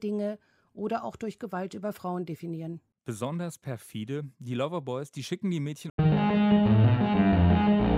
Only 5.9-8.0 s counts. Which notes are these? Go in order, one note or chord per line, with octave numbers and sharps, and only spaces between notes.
D#3
G#3
G#3
G#3
A2
B2
G#3
G2
F2
G#3
G#3
A#1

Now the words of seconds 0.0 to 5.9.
Dinge oder auch durch Gewalt über Frauen definieren. Besonders perfide, die Loverboys, die schicken die Mädchen